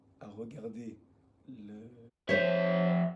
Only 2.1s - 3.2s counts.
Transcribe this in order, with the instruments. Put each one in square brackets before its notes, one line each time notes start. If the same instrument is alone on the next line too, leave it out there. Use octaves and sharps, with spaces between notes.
[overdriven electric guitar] F2 E5 [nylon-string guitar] C5 C#5